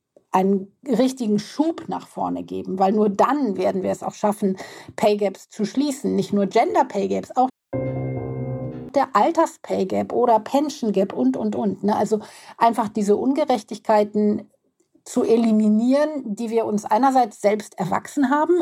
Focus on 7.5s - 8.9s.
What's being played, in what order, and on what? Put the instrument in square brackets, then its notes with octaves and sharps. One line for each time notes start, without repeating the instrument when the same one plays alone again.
[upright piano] C2 C4 C5
C2
C2
B2
D#3